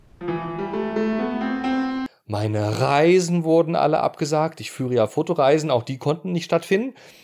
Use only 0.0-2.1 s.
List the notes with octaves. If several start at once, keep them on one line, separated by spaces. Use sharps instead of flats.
F3
E3
G3
A3
A3
B3
C4
C4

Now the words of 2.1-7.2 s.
Meine Reisen wurden alle abgesagt. Ich führe ja Fotoreisen, auch die konnten nicht stattfinden.